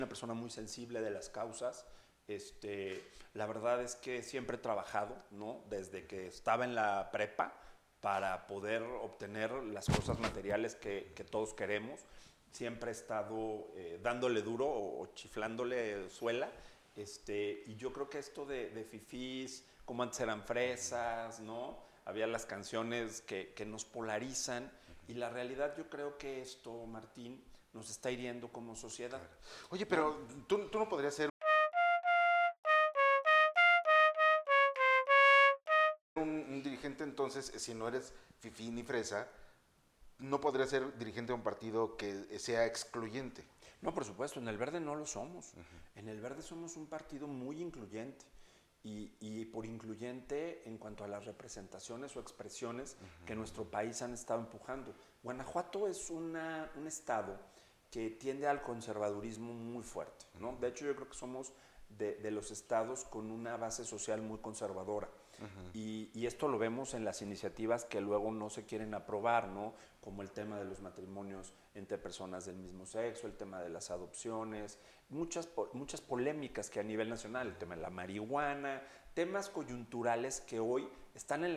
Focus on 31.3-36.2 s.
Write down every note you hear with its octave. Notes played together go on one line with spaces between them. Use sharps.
D#5
F5
F5
D#5
C#5
D#5
F5
D#5
D#5
C#5
C5
C#5
D#5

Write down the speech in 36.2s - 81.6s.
un, dirigente entonces, si no eres fifí ni fresa, no podrías ser dirigente de un partido que sea excluyente. No, por supuesto, en el verde no lo somos. En el verde somos un partido muy incluyente. Y, por incluyente en cuanto a las representaciones o expresiones que nuestro país han estado empujando. Guanajuato es una, un estado que tiende al conservadurismo muy fuerte. ¿no? De hecho, yo creo que somos de, de los estados con una base social muy conservadora y, esto lo vemos en las iniciativas que luego no se quieren aprobar, ¿no? Como el tema de los matrimonios entre personas del mismo sexo, el tema de las adopciones, muchas, muchas polémicas que a nivel nacional, el tema de la marihuana, temas coyunturales que hoy están en